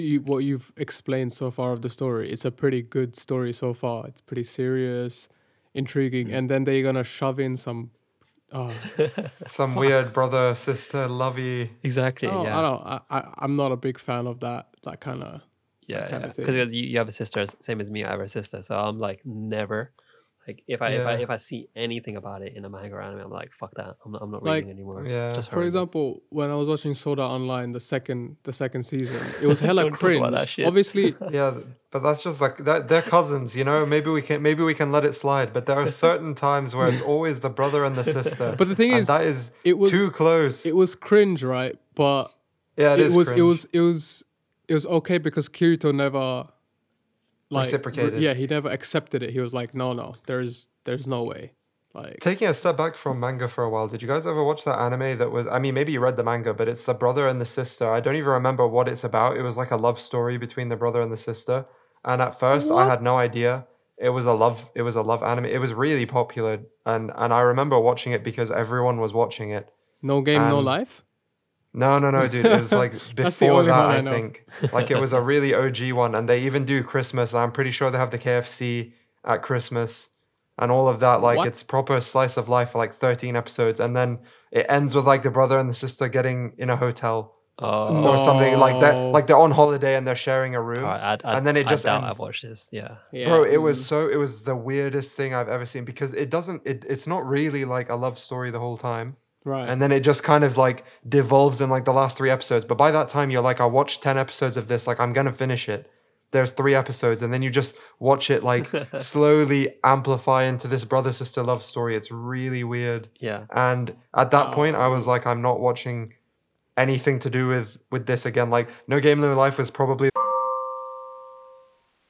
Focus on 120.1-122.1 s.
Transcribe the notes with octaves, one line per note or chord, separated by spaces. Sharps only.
C5 A#5 C6 D6